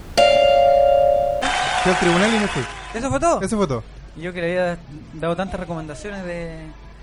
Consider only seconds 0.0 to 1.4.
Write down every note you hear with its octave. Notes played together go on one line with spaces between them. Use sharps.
C#5 D5 F5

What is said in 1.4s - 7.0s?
fui al tribunal y me fui. ¿Eso fue todo? Eso fue todo. Y Yo que le había dado tantas recomendaciones de,